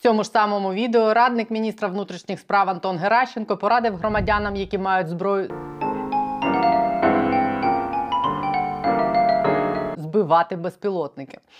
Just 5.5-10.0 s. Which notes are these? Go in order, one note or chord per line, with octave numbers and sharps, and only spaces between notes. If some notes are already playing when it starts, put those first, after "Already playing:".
Already playing: D3 F3 A#3
D#3 G#3 C4 A5
G#5
F#2 C#3 E3 G3 A#3 A#5
F#5
F5
E5
G2 E3 G#3 C4 E4 F#5
G5
C#3 F3 A#3 G5
G#5
B5
D#2 D3 G3 C6
G5
F#5
D2 C#3 E3 G3 A#3 F5
E5
F5
E5
D3 F#3 A#3 D#4 G#4 D#5
E5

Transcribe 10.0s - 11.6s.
збивати безпілотники.